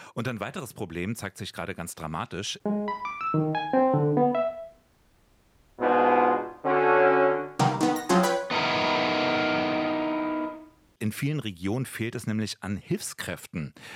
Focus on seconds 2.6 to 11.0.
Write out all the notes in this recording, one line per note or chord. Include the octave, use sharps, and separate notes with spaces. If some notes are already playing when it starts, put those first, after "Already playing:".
G#3
B5
D6
E6
D#3
G#5
C4
D3
B3
E5
G#2 B2 B3 D4 D#4 F4
D3 C#4 F#4
C3 D#3 G3 A#3 B3
D#3 B3
A#6
F3 F#3 C4 C#4 F4 G#4
B4 C#5 G5 B5
B3 D#4 E4 A#4